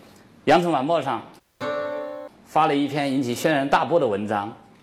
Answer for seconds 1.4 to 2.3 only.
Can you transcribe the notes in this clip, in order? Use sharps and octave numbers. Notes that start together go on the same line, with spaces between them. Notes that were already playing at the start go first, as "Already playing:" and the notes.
C4 D4 A4 C#5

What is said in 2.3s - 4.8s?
发了一篇引起轩然大波的文章，